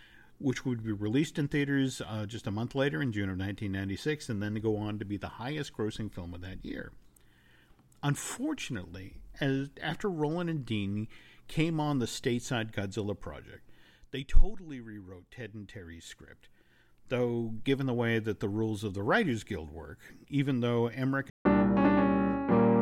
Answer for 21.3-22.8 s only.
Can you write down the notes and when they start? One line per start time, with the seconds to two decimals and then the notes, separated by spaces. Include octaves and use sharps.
21.45 C2 A#2 G3 D4
21.77 C#4
21.85 D4
21.97 C#4
22.48 A#2 G3 A#3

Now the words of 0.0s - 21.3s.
which would be released in theaters uh, just a month later in June of 1996 and then go on to be the highest grossing film of that year. Unfortunately, as after Roland and Dean came on the stateside Godzilla project, they totally rewrote Ted and Terry's script. Though, given the way that the rules of the Writers Guild work, even though Emmerich